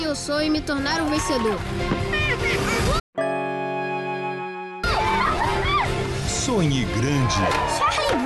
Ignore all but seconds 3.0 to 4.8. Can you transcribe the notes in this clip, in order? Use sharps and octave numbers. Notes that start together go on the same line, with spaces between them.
C#3 F#3 D5 E5 G#5 G#6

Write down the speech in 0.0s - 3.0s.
eu sou e me tornar um vencedor.